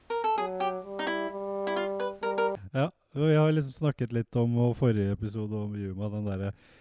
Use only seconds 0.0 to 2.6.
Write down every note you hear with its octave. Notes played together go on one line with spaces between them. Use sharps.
A#4
A4
F#3 G#4
G4
G3
D#4
E4
G3
E4
F4
B4
G3 A#4
A#4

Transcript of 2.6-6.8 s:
Ja, Vi har liksom snakket litt om og forrige episode om Yuma, den derre